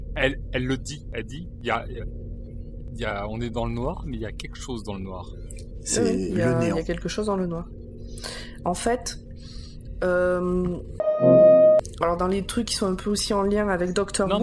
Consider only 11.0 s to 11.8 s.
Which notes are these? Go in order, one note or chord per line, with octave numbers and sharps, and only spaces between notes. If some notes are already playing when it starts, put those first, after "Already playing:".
Already playing: D#5
C2 C3 F3 A#3